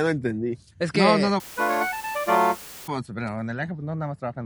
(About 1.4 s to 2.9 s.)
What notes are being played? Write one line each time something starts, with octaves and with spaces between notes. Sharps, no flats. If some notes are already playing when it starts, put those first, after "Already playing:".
A3 D4 F4 B4
C#5
F#5
A5
A5
D5
F#3 A3 F4 D5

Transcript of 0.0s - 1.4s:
no entendí. Es que. No, no, no,